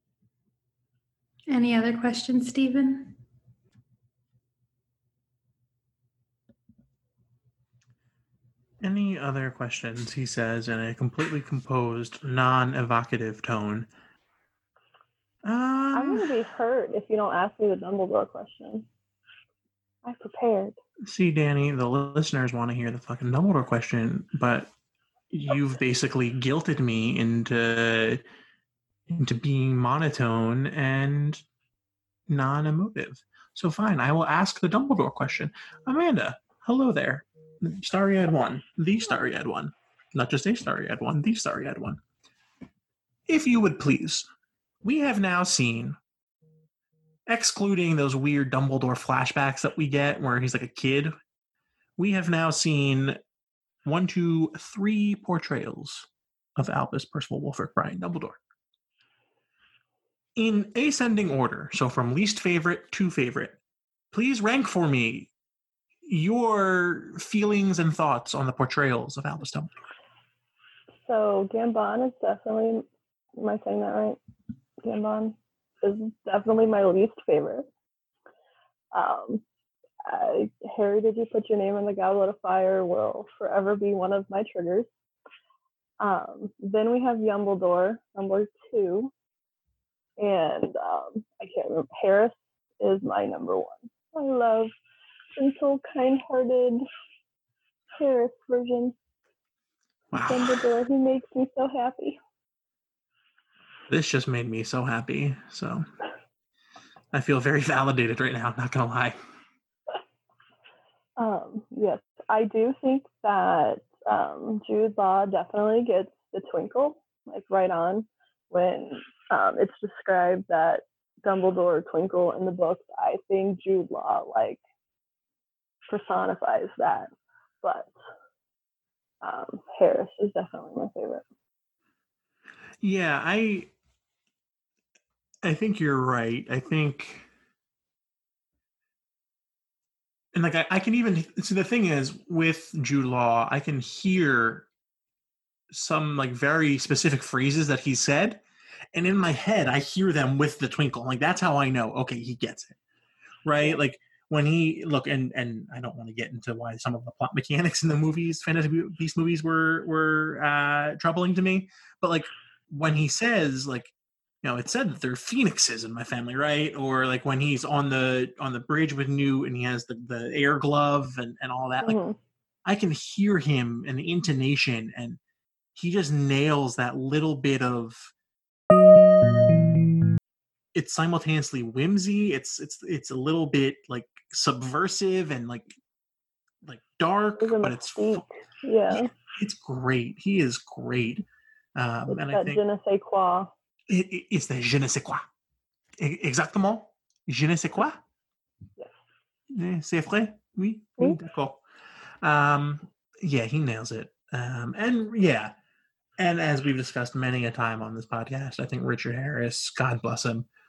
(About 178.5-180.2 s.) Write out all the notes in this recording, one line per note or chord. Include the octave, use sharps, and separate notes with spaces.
F#3 D#5
F#3
A#2
E3
E3
A2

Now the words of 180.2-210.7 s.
it's simultaneously whimsy it's it's it's a little bit like subversive and like like dark a but it's. Yeah, it's great he is great um it's and i that think je ne sais quoi. it, it- it's the je ne sais quoi. Exactement. Je ne sais quoi. C'est vrai? Oui. Oui, Oui. d'accord. Um, yeah, he nails it. Um, and yeah, and as we've discussed many a time on this podcast, I think Richard Harris, God bless him,